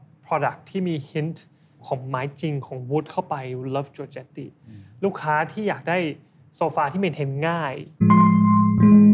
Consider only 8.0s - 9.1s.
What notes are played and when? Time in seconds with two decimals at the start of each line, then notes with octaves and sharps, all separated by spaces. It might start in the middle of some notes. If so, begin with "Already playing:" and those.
Already playing: A2 F3 G#3
8.10 C6
8.78 A2 E3 G#3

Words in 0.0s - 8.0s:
product ที่มี hint ของไม้จริงของ wood เข้าไป love Giorgetti ลูกค้าที่อยากได้ โซฟาที่ maintain ง่าย